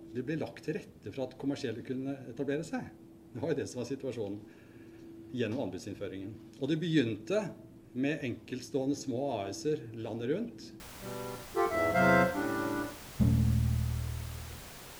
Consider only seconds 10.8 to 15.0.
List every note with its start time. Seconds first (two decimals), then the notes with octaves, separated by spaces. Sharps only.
11.00 B2 G3
11.55 F4 G4 A4
11.70 E2 G#2 E5
11.94 E2 C3 F#3 C5 E5 F5
12.34 A2 C#3 G3 D4
13.20 D#1 G#3 A3 C#4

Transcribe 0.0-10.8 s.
Det ble lagt til rette for at kommersielle kunne etablere seg. Det var jo det som var situasjonen gjennom anbudsinnføringen. Og det begynte med enkeltstående små AS-er landet rundt.